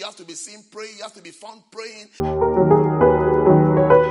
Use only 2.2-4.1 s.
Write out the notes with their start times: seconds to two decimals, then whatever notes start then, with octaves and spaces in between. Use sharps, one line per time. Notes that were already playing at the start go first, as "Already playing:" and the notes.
Already playing: D#2
2.41 A#4
2.56 D#3 F#3
2.71 G#4
3.01 D#2 B4
3.46 D#3 F#3
3.77 C#5
3.90 B4